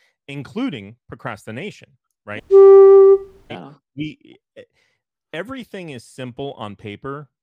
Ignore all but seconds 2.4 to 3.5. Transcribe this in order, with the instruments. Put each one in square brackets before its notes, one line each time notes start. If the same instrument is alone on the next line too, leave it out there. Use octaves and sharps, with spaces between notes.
[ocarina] G4